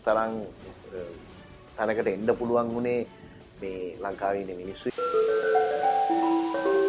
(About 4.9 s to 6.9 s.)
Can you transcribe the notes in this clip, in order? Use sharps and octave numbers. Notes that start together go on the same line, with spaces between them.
B4
A4
C#5
C5
F#5
D5
G5
E4
B5
C#5
G4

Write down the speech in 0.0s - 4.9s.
තරං තැනකට එන්ඩ පුළුවන් වුණේ මේ ලංකාවන මිනිස්සු